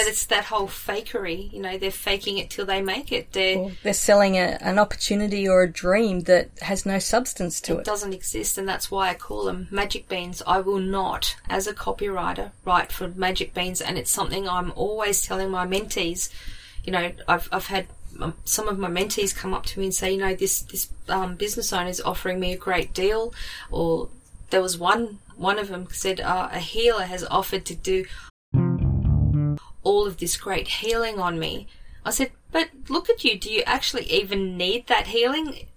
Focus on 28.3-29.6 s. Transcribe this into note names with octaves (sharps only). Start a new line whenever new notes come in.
C3 D#3 F3
F1 C2
G#1 D2
D3